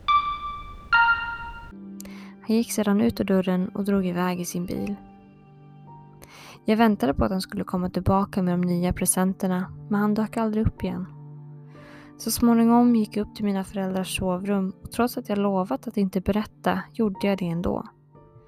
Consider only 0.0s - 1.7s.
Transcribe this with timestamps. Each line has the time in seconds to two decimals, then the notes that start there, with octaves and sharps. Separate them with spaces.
0.08 D6
0.93 A#5 F6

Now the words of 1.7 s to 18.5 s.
Han gick sedan ut ur dörren och drog iväg i sin bil. Jag väntade på att han skulle komma tillbaka med de nya presenterna, men han dök aldrig upp igen. Så småningom gick jag upp till mina föräldrars sovrum och trots att jag lovat att inte berätta gjorde jag det ändå.